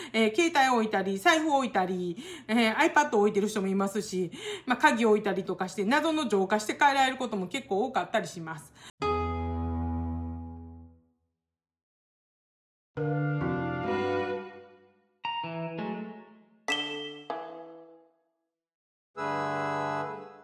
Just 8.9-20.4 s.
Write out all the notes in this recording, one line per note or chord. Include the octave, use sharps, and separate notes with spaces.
E2 G#4
D3 D4 A#4 B4 F5
F2 C3 C4 E4 F#4
G2 G#3 D#4 F#4 B4
A#5
E3
F#3 G#3 A3
D3 B6 E7 G7
E3
G2 D3 A3 G#4 B4 E6